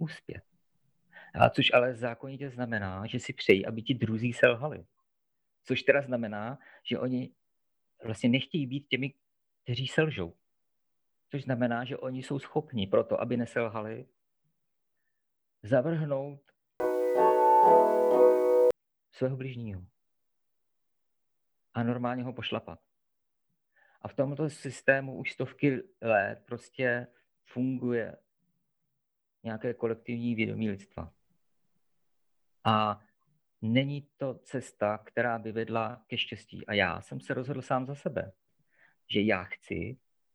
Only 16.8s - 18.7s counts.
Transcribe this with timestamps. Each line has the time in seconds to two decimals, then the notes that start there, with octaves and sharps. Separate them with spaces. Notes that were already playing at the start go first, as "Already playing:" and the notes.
Already playing: B3 D#4 F#4 B4
17.15 D#4 F#4 A4 C#5
17.63 G#3 B3 E4
18.11 D#4 F#4 B4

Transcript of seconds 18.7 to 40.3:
svého bližního a normálně ho pošlapat. A v tomto systému už stovky let prostě funguje nějaké kolektivní vědomí lidstva. A není to cesta, která by vedla ke štěstí. A já jsem se rozhodl sám za sebe, že já chci